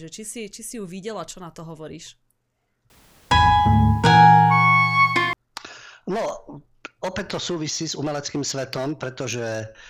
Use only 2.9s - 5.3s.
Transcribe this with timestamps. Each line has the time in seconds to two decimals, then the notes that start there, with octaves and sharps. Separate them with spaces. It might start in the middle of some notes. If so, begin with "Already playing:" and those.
3.31 G#1 E2 G#5 B5
3.65 D2 G#2 A3
4.04 A#2 E3 A#4 F#5 G#5
4.51 C#6
5.16 F4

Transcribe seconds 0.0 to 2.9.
Že či, si, či si ju videla, čo na to hovoríš?